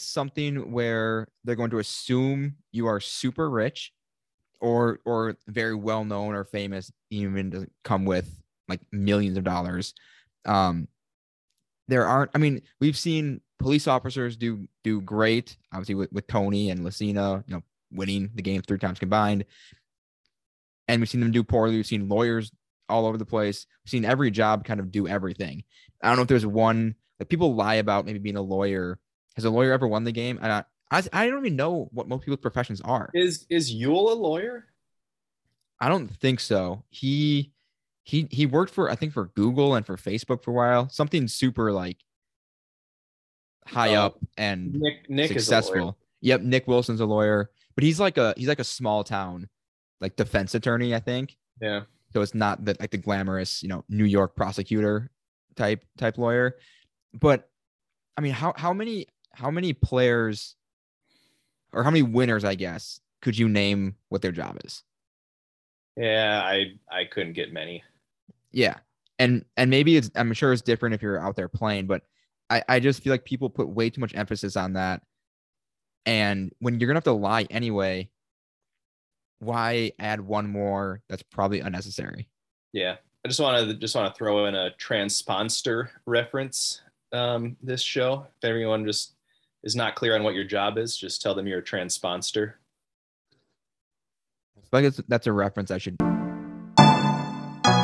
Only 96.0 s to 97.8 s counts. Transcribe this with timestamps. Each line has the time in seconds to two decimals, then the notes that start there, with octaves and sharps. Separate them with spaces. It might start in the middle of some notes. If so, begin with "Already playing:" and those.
Already playing: F3 A3 D4
96.78 D3 F3 G#3 B3 D4 A5
97.64 B2 F#3 B3 G#5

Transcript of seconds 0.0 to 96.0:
something where they're going to assume you are super rich, or or very well known or famous, even to come with like millions of dollars. Um, there aren't. I mean, we've seen police officers do do great, obviously with, with Tony and Lacina, you know, winning the game three times combined. And we've seen them do poorly. We've seen lawyers all over the place. We've seen every job kind of do everything. I don't know if there's one like people lie about maybe being a lawyer. Has a lawyer ever won the game? I I, I don't even know what most people's professions are. Is is Yul a lawyer? I don't think so. He he he worked for I think for Google and for Facebook for a while. Something super like high Oh, up and Nick Nick is a lawyer. successful. Yep, Nick Wilson's a lawyer, but he's like a he's like a small town like defense attorney, I think. Yeah. So it's not that like the glamorous, you know, New York prosecutor type type lawyer. But I mean, how how many how many players or how many winners, I guess, could you name what their job is? Yeah, I I couldn't get many. Yeah. And and maybe it's I'm sure it's different if you're out there playing, but I, I just feel like people put way too much emphasis on that. And when you're gonna have to lie anyway, why add one more that's probably unnecessary? Yeah. I just want to just want to throw in a transponster reference um, this show. If everyone just is not clear on what your job is, just tell them you're a transponster. Like it's, that's a reference I should